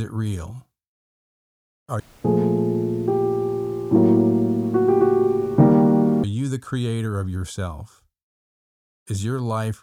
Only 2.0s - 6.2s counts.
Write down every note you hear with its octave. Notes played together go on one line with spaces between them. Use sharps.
A#2 F3 A3 G#4
G4
A2 F#3 A#3
F#4
G4
F#4
D#3 G3 A#3